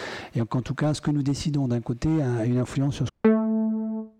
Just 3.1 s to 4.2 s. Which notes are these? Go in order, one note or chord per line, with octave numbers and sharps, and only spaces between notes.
A3